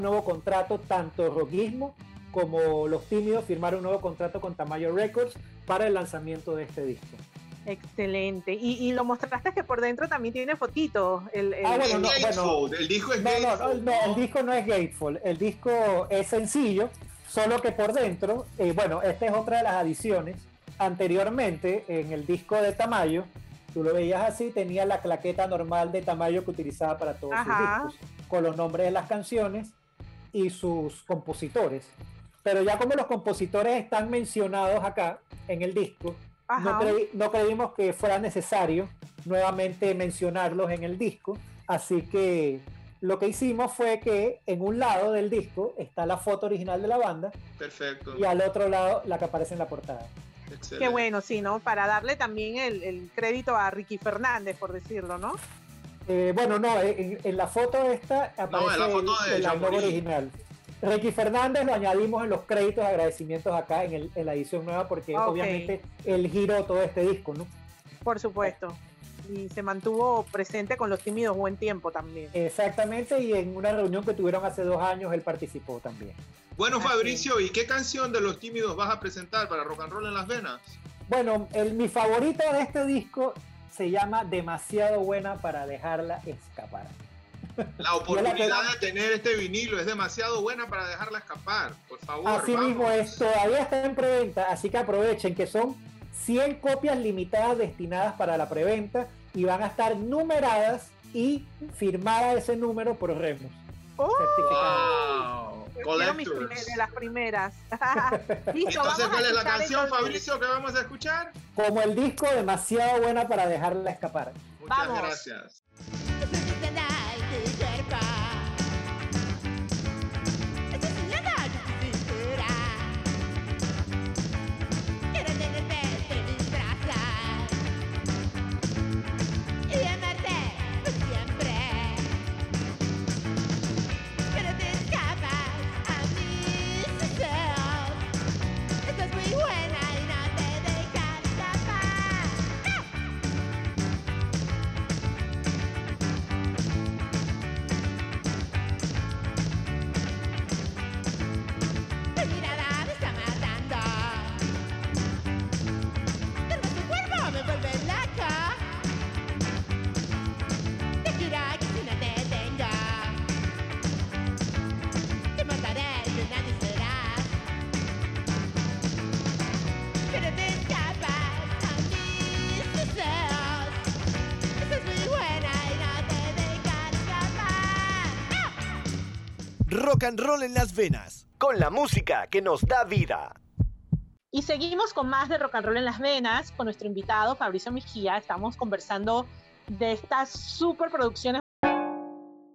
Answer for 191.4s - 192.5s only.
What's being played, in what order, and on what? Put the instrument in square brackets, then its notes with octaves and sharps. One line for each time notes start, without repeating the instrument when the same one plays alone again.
[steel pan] D4 F4 C#5 F#5 G#5 A5